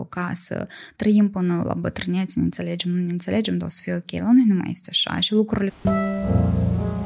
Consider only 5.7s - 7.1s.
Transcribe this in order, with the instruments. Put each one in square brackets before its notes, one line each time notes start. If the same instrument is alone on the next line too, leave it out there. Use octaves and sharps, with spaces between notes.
[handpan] G3 E5
[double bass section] C2 F2 A#2
F#3 G#3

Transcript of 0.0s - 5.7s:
casă, trăim până la bătrânețe, ne înțelegem, nu ne înțelegem, dar o să fie ok. La noi nu mai este așa și lucrurile